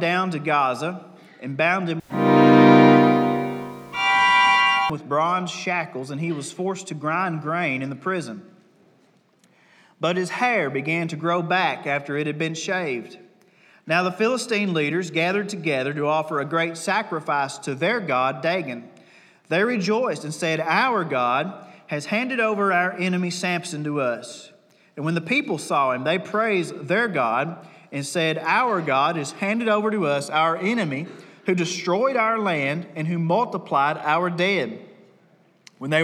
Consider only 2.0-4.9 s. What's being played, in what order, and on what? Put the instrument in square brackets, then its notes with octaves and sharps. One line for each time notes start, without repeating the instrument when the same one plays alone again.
[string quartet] C#3 G3 B3 D#4 F4 A#4
G5 B5 C#6 D6 F6